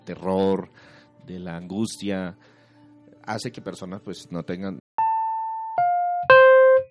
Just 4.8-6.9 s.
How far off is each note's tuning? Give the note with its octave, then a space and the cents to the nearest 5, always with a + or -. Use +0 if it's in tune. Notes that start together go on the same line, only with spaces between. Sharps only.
A5 +20
F5 +20
C5 +0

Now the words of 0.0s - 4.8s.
terror, de la angustia, hace que personas pues no tengan,